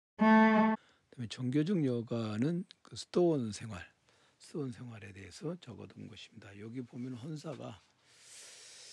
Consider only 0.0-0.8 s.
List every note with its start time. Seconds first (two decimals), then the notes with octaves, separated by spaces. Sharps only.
0.21 A3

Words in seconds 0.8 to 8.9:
그다음에 종교적 여가는 그 스토원 생활, 스토원 생활에 대해서 적어둔 것입니다. 여기 보면 헌사가